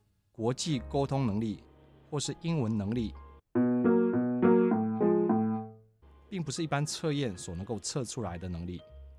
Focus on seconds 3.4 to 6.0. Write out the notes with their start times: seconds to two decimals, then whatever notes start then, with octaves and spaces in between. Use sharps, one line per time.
3.55 B2
3.84 F#3 A#3
4.13 B2
4.42 F#3 A#3
4.71 A2
5.00 F3 G#3
5.29 A2